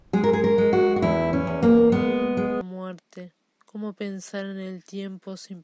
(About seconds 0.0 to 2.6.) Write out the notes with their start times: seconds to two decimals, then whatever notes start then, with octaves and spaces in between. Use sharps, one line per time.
0.13 G#3 G#4
0.24 A#4
0.33 G#4
0.44 A#4
0.58 G#3
0.73 F#4
0.96 F#4
1.02 E2 E4
1.33 C#4
1.47 E2
1.63 A#3
1.92 G#3 B3
2.37 G#3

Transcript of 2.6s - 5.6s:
muerte? ¿Cómo pensar en el tiempo sin